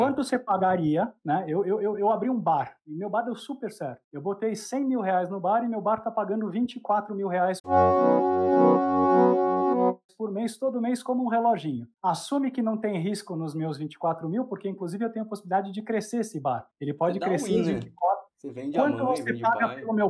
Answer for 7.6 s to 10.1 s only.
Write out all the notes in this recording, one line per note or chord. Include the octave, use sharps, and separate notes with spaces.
F#2 C#4 F#4
D#3 F#3 B3
F#2
D#3 F#3 B3
F#2
F#3 B3
F#2
F#3 B3